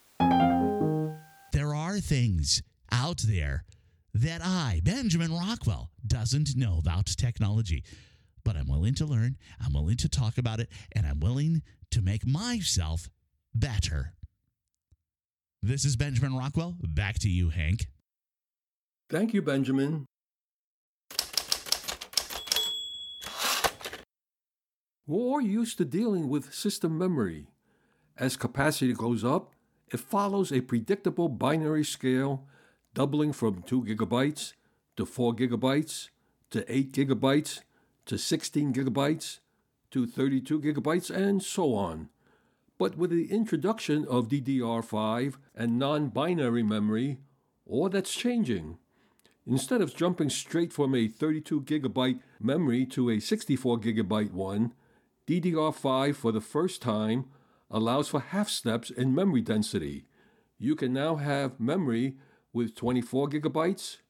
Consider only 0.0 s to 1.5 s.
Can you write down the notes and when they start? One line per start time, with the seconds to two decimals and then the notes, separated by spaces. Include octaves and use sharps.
0.20 F2 G#5
0.31 G5
0.40 F2 F5
0.50 G5
0.61 G#3
0.81 D#3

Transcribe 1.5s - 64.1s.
there are things out there that I, Benjamin Rockwell, doesn't know about technology. But I'm willing to learn, I'm willing to talk about it, and I'm willing to make myself better. This is Benjamin Rockwell. Back to you, Hank. Thank you, Benjamin. We're used to dealing with system memory. As capacity goes up, it follows a predictable binary scale, doubling from 2 gigabytes to 4 gigabytes to 8 gigabytes to 16 gigabytes to 32 gigabytes and so on. But with the introduction of DDR5 and non binary memory, all that's changing. Instead of jumping straight from a 32 gigabyte memory to a 64 gigabyte one, DDR5 for the first time allows for half steps in memory density. You can now have memory with 24 gigabytes,